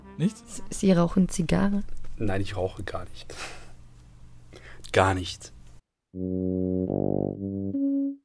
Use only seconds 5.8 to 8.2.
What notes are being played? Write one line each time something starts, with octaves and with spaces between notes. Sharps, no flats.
F#2
G1
G2
C#4